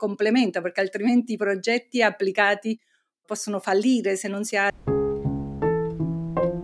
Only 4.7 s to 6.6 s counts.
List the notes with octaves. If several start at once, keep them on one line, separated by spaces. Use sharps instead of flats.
C#2 G#4
C#2
E3 A4
E3
F3 C5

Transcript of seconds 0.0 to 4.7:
complementa perché altrimenti i progetti applicati possono fallire se non si ha